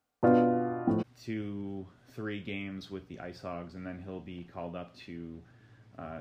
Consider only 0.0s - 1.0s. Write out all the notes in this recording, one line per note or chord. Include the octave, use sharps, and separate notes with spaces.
B2 B3 D4 F4
A2 F3